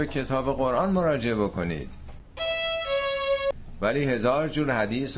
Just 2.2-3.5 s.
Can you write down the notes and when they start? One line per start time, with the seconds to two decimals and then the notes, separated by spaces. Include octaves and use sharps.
2.38 E5
2.87 C#5